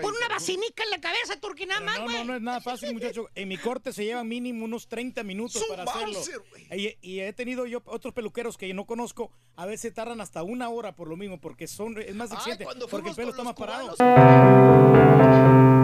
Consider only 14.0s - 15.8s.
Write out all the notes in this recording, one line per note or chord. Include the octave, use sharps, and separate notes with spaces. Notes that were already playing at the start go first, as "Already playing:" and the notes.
Already playing: B3
C3
G3
D2
D2
C3
C3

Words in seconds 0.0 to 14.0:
Te pone una vacinica en la cabeza, Turki, nada más, No, güey. no, no es nada fácil, muchacho. En mi corte se lleva mínimo unos 30 minutos para hacerlo. Y, y he tenido yo otros peluqueros que no conozco, a veces tardan hasta una hora por lo mismo, porque son es más Ay, exigente, cuando porque el pelo está más parado.